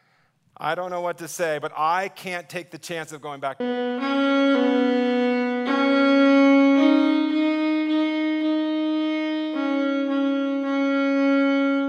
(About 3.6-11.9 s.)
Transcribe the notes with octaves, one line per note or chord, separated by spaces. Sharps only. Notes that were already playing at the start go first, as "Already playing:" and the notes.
Already playing: B3
C#4
B3
C#4
D#4
D#4
D#4
D#4
C#4
C#4
C#4